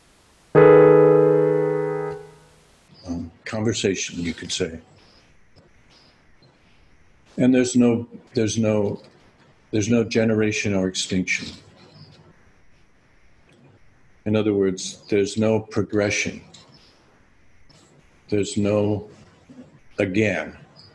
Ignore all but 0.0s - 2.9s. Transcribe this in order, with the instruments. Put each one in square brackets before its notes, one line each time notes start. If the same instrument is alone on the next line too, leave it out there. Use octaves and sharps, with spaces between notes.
[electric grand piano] D#3 G#4 A4 B4